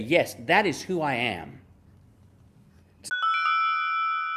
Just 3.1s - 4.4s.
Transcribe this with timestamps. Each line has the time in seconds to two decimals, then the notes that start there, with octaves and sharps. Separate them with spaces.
3.11 F#6
3.22 E6
3.34 D7
3.45 D#6